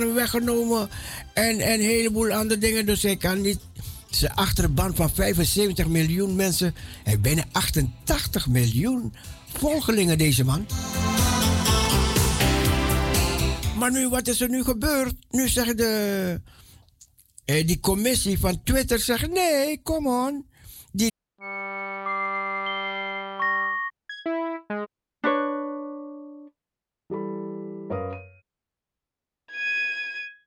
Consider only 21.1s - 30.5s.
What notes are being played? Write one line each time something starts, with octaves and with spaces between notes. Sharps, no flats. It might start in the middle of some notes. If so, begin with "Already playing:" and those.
G3 C#7
D6 C7
G7
C#6 A#6
G#6
E4
G#3
D4 B4 C#5
E3 G3 A4 B5
F#2 A#4 B4 F5 D#6
D#7
G#6 D#7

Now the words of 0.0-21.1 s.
hem weggenomen en, en een heleboel andere dingen. Dus hij kan niet, zijn achterban van 75 miljoen mensen. Hij bijna 88 miljoen volgelingen, deze man. Maar nu, wat is er nu gebeurd? Nu zeggen de, eh, die commissie van Twitter zegt: nee, kom on. Die